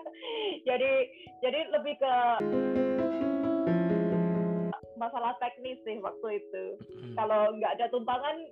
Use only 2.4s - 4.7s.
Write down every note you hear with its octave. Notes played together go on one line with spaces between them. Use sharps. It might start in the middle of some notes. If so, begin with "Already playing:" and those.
Already playing: D#3 G#3 F4
C4
C4
E4
C#4
E4
F3
G#3
F3
G#3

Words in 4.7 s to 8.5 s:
masalah teknis sih waktu itu. Hmm. Kalau nggak ada tumpangan